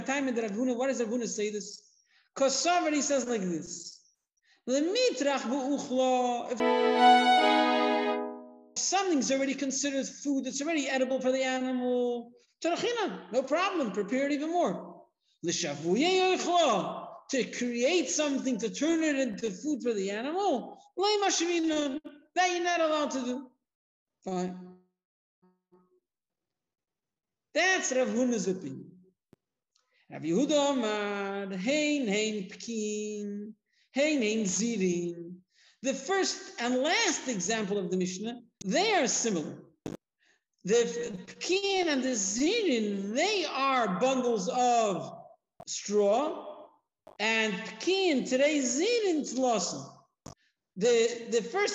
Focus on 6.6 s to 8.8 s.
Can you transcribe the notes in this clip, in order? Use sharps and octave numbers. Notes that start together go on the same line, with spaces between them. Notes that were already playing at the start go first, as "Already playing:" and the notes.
Already playing: B3 E4 A4
F#5
B3 D#4 G#4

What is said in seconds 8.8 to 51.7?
something's already considered food, it's already edible for the animal. No problem, prepare it even more to create something to turn it into food for the animal, that you're not allowed to do. Fine. That's Rav Huna's opinion. Rav Yehuda Omar, hein hein pkin, hein hein zirin. The first and last example of the Mishnah, they are similar. The pkin and the zirin, they are bundles of straw, and pekin today zin tlosim. The, the first